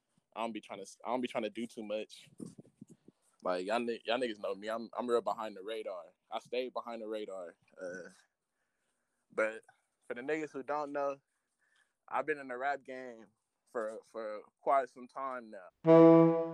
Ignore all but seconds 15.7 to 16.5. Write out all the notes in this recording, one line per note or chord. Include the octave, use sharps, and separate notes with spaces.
E3